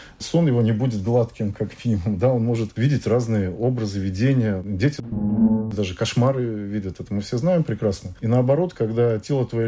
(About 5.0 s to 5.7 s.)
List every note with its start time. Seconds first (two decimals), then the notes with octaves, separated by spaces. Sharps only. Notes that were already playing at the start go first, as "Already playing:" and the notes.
Already playing: A#2
5.12 G#2 G#3
5.29 A#3
5.37 A2 A3